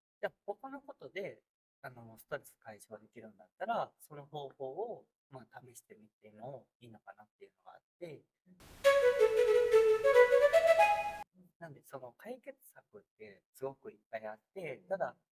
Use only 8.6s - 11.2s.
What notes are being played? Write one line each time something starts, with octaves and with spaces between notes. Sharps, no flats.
C#5
B4
A4
B4
A4
B4
A4
A4
C#5
B4
C#5
D5
E5
E5
G#5